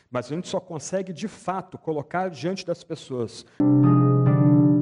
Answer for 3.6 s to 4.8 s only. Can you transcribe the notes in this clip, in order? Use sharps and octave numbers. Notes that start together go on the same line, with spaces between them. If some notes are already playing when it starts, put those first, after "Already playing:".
Already playing: C3 G3 C4 D4
F3 G#3 D#4 D#6
D3 G3 D4